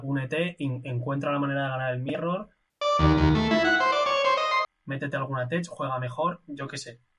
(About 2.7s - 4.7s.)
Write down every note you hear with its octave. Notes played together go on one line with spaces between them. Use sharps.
D5
D#2
D#2
A3
E4
F#5
C5
D5
C#5
C5
D#5
C6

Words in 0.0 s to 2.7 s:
Un ET encuentra la manera de ganar el Mirror,